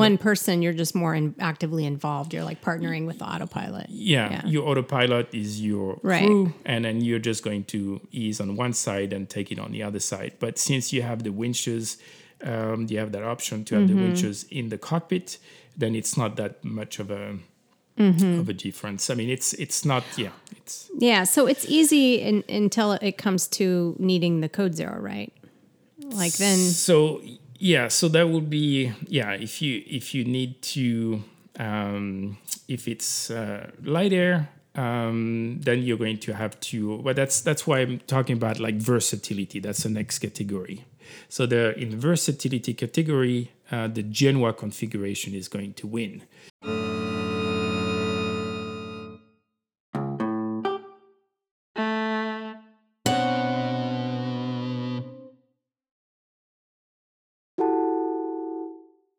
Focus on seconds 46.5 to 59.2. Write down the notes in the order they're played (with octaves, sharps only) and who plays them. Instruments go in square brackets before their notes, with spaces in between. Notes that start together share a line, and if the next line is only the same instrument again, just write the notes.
[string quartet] F#2 A2 D3 D#6 F6
[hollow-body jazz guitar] C#2
A2
G4
[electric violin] A3
[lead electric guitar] B2 [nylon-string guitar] C4 D4 C#5 [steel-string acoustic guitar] F#5
[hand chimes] E4 F#4 G4 A4 F#5 A5